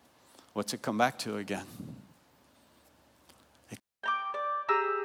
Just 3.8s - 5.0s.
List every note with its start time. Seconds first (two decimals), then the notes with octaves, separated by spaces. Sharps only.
4.03 G5 A#5 D6
4.34 D5
4.69 G4 G#4 A#5 E6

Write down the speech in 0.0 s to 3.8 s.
What's it come back to again? It